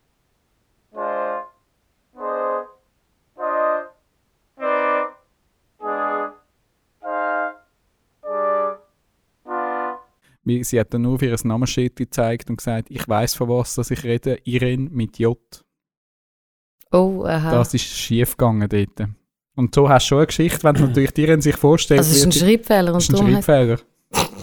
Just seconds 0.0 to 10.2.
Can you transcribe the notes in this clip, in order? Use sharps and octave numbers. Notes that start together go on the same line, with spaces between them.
G#3 D4 F4 C5
B3 D4 G#4 C5 D#5
D4 F4 C5 D#5
C4 D#4 B4 D5
G#3 B3 D4 G#4
D#4 G#4 C5 F5
G3 D4 G#4 D5
B3 D4 F4